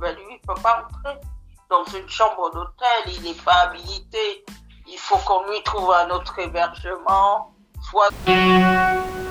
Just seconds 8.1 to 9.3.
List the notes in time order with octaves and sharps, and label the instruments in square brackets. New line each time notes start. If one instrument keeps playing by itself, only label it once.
[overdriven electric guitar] F#3 [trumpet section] F#4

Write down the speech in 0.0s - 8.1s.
ben lui, il peut pas entrer dans une chambre d'hôtel. Il n'est pas habilité. Il faut qu'on lui trouve un autre hébergement. Soit